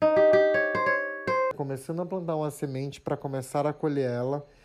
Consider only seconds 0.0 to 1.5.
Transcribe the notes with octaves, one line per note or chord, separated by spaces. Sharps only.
D#4
G4
G4
C#5
C5
C#5
C5